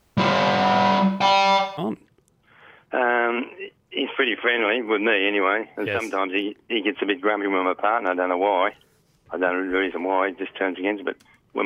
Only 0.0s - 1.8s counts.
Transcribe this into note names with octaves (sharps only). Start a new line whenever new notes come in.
G3 F4
D5 G5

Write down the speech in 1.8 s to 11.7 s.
on. Um, he's pretty friendly with me anyway, and Yes. sometimes he, he gets a bit grumpy with my partner. I don't know why. I don't know the reason why. He just turns against. But when